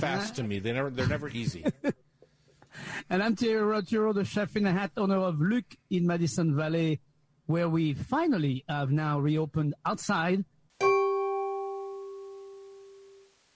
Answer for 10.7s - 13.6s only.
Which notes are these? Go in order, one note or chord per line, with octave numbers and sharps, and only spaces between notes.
G4 G5 C#6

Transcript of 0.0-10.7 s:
fast to me. They never they're never easy. And I'm Thierry Rautureau, the chef in the hat owner of Luc in Madison Valley, where we finally have now reopened outside.